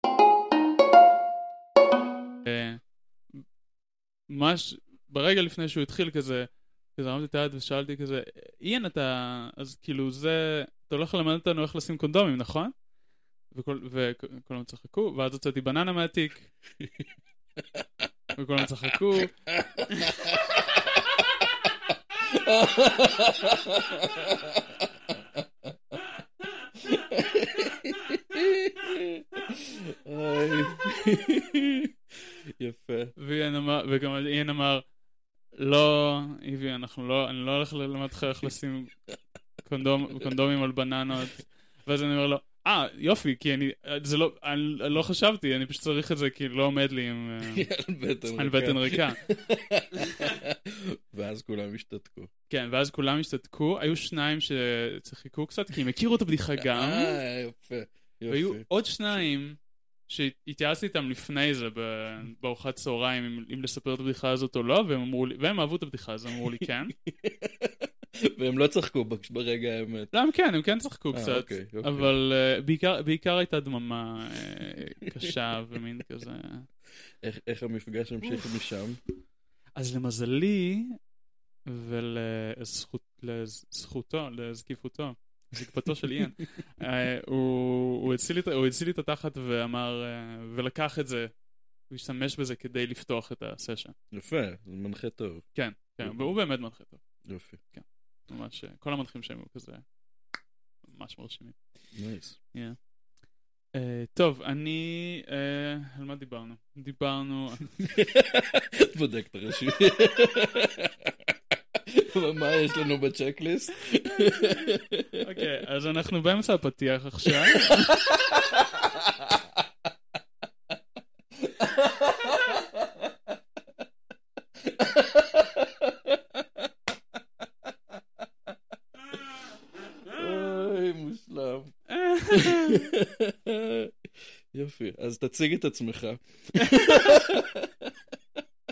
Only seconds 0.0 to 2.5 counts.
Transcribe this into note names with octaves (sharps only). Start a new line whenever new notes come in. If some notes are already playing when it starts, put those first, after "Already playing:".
C4
G#4
D#4
C#5
F5
C#5
B3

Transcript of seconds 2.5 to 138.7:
וממש ברגע לפני שהוא התחיל כזה, כזה הרמתי את היד ושאלתי כזה, איין אתה, אז כאילו זה, אתה הולך ללמד אותנו איך לשים קונדומים, נכון? וכולם צחקו, ואז הוצאתי בננה מהתיק, וכולם צחקו. יפה. וגם איין אמר, לא, איבי, אנחנו לא, אני לא הולך ללמד אותך איך לשים קונדומים על בננות. ואז אני אומר לו, אה, יופי, כי אני, זה לא, אני לא חשבתי, אני פשוט צריך את זה כי לא עומד לי עם... אה, על בטן ריקה. ואז כולם השתתקו. כן, ואז כולם השתתקו, היו שניים שצחקו קצת, כי הם הכירו את הבדיחה גם, אה, יפה. והיו יופי. עוד שניים שהתייעצתי איתם לפני זה בארוחת צהריים, אם, אם לספר את הבדיחה הזאת או לא, והם לי, והם אהבו את הבדיחה, אז אמרו לי כן. והם לא צחקו ברגע האמת. לא, הם כן, הם כן צחקו אה, קצת, אוקיי, אוקיי. אבל אה, בעיקר- הייתה דממה אה, קשה ומין כזה. איך- המפגש המשיך משם? אז למזלי, ולזכותו, לזקיפותו, זקפתו של איין, הוא הציל לי את- התחת ואמר, ולקח את זה, הוא השתמש בזה כדי לפתוח את הסשן. יפה, זה מנחה טוב. כן, כן, והוא באמת מנחה טוב, יופי. ממש, כל המנחים שהם היו כזה ממש מרשימים. נייס. אה, טוב, אני, אה, על מה דיברנו? דיברנו, בודק את הראשי. מה יש לנו בצ'קליסט? אוקיי, אז אנחנו באמצע הפתיח עכשיו. יופי, אז תציג את עצמך.